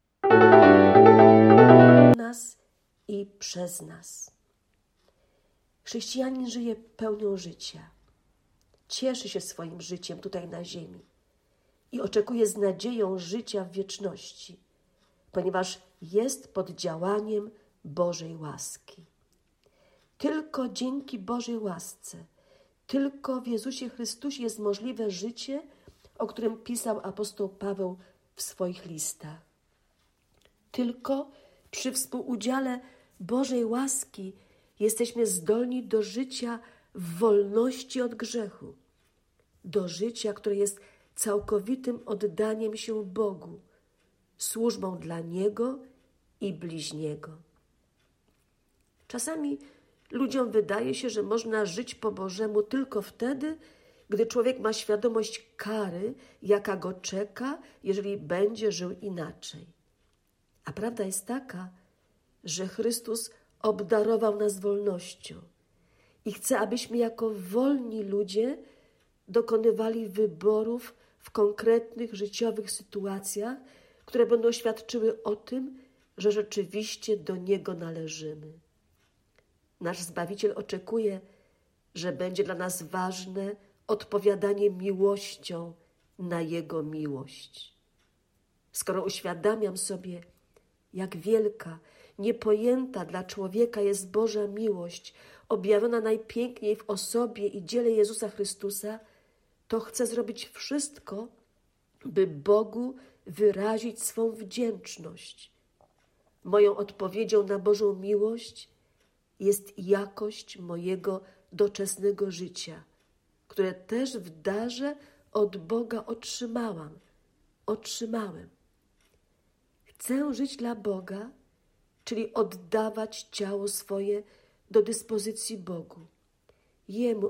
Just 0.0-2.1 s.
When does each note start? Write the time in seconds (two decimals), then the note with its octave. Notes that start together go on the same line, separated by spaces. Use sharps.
0.24 G4
0.30 A2 F#4 A4
0.41 F#4 A4
0.52 E4 G4
0.62 G2 D4 F#4
0.94 A2 G4
1.06 A4
1.19 E4 G4
1.50 G4
1.58 B2 F#4 A4
1.69 E4 G4
1.79 F#4
1.88 E4
1.97 D4